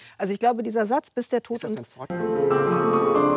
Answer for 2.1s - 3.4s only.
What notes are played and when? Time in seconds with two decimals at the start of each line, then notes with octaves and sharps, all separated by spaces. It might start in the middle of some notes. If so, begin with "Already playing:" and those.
Already playing: F3 C4
2.20 A3
2.35 C#3
2.51 C4 D6 E6
2.67 F3
2.72 C#6 D#6
2.83 A3
2.93 C#6 D#6
2.99 C#3
3.15 D4 C6 D6